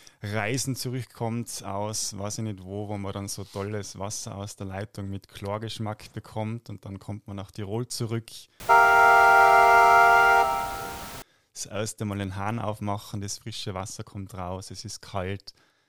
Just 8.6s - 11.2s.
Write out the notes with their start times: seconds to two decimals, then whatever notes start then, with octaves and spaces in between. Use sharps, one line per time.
8.69 G4 A#4 E5 F5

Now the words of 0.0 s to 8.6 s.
Reisen zurückkommt aus, weiß ich nicht wo, wo man dann so tolles Wasser aus der Leitung mit Chlorgeschmack bekommt und dann kommt man nach Tirol zurück,